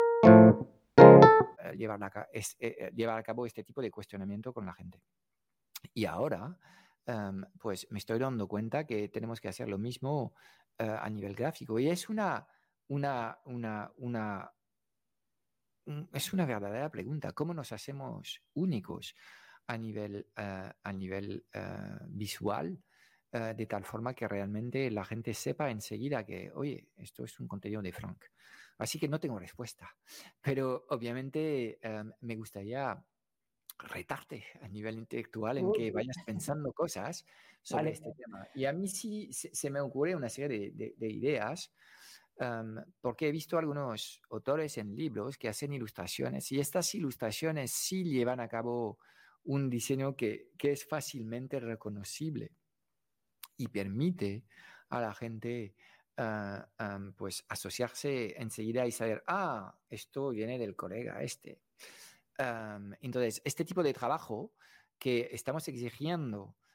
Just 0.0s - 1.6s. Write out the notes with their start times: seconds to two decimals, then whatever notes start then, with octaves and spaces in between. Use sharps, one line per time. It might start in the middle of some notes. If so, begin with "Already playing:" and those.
Already playing: A#4
0.23 A2 F3 A3
0.98 C#3 F3 G#3 A#4
1.22 A4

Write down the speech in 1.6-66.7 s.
llevar, a, eh, eh, llevar, a, cabo este tipo de cuestionamiento con la gente. Y ahora, em, pues me estoy dando cuenta que tenemos que hacer lo mismo a nivel gráfico. Y es una, una, una, una es una verdadera pregunta. ¿Cómo nos hacemos únicos a nivel, eh, a nivel eh, visual? Eh, de tal forma que realmente la gente sepa enseguida que, oye, esto es un contenido de Frank. Así que no tengo respuesta. Pero obviamente me gustaría retarte a nivel intelectual en que vayas pensando cosas sobre este tema. Y a mí sí se, me ocurre una serie de ideas porque he visto algunos autores en libros que hacen ilustraciones y estas ilustraciones sí llevan a cabo un diseño que, es fácilmente reconocible y permite a la gente ah, pues asociarse enseguida y saber, ah, esto viene del colega este. entonces, este tipo de trabajo que estamos exigiendo